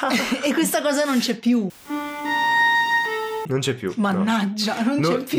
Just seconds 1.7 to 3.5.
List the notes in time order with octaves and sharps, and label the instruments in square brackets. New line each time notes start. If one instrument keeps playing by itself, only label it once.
[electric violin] D4
A#5
A4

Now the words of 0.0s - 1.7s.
e questa cosa non c'è più.